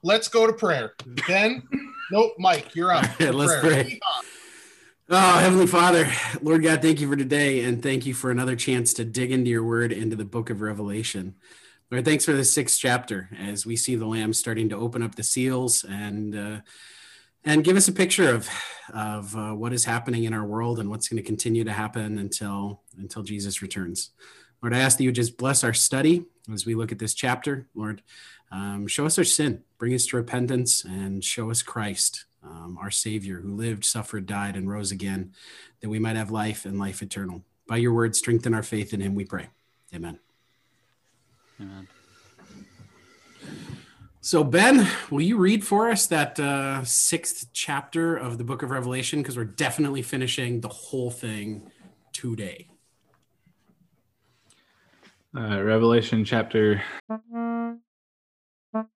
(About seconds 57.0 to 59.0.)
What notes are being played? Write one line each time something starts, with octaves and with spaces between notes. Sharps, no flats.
A3
A#3
A3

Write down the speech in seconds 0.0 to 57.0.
Let's go to prayer. Ben, nope. Mike, you're up. All right, let's Prayer. pray. Yeehaw. Oh, Heavenly Father, Lord God, thank you for today and thank you for another chance to dig into your word into the book of Revelation. Lord, thanks for the sixth chapter as we see the Lamb starting to open up the seals and uh, and give us a picture of of uh, what is happening in our world and what's going to continue to happen until until Jesus returns. Lord, I ask that you just bless our study as we look at this chapter. Lord, um, show us our sin, bring us to repentance, and show us Christ, um, our Savior, who lived, suffered, died, and rose again, that we might have life and life eternal. By your word, strengthen our faith in Him, we pray. Amen. Amen. So, Ben, will you read for us that uh, sixth chapter of the book of Revelation? Because we're definitely finishing the whole thing today. Uh, Revelation chapter